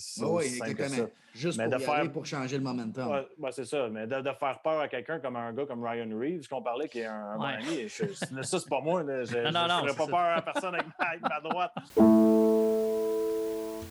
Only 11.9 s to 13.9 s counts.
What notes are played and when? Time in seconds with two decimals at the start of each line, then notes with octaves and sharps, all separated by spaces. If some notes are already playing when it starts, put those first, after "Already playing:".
11.97 A3 E4 A4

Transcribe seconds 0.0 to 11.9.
oui, ça. Juste pour, y faire... aller pour changer le momentum. c'est ça. Mais de, faire peur à quelqu'un comme un gars comme Ryan Reeves, qu'on parlait qui est un, bon ami, ça, c'est pas moi. Je ne ferais pas peur à personne avec ma, droite.